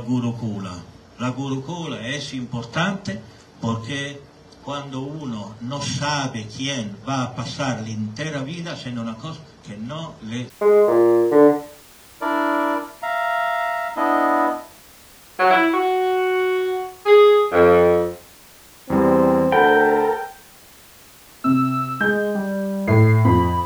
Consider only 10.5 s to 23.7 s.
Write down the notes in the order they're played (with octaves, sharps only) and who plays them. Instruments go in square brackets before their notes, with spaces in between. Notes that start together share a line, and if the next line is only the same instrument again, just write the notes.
[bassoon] G#3
A#2
D3
[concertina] D4 E4 A#4 D5
E5 F5 A#5
B3 D4 E4 D#5
[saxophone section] F#3
E4
F#4
G#4
F2
[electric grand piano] E2 G3 [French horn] C4
[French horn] D2 [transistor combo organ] A4 A#4 [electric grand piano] C5 F#5 B5 [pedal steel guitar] G5
[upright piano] C3 [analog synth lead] E6
[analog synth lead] G#3 [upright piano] G6
[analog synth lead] G3
[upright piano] A2 [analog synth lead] C7
[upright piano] F2 [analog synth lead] B5